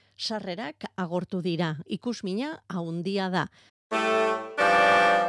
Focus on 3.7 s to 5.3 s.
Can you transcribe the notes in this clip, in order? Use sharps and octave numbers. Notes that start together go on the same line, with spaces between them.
A2 G3 A3
E3 F3 G3 C#4 D4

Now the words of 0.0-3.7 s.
Sarrerak agortu dira, ikusmina haundia da.